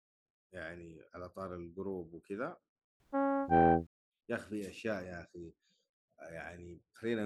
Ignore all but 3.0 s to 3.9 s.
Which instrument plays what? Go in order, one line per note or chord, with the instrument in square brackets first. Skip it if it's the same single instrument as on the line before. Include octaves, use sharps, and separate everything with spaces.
[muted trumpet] C#4
[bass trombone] E2 [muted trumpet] G5